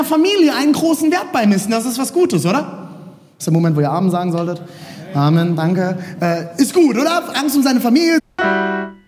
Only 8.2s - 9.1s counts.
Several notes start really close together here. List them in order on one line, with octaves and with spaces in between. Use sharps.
F#4 E4 G3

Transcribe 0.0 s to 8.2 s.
Familie einen großen Wert beimisst. Das ist was Gutes, oder? Das ist der Moment, wo ihr Amen sagen solltet. Amen, danke. Äh, ist gut, oder? Angst um seine Familie,